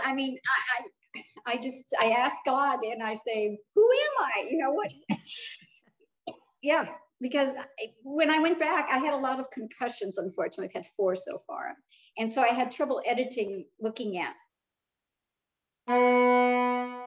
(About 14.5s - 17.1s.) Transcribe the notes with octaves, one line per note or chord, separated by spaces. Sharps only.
B3 F#5 B5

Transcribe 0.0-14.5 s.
I mean, I, I, I just, I ask God and I say, who am I? You know what? yeah, because I- when I went back, I had a lot of concussions. Unfortunately, I've had four so far, and so I had trouble editing, looking at